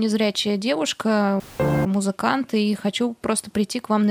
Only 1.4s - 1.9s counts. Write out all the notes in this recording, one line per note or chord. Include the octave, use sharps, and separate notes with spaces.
D2 D3 F3 C5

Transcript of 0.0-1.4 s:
незрячая девушка,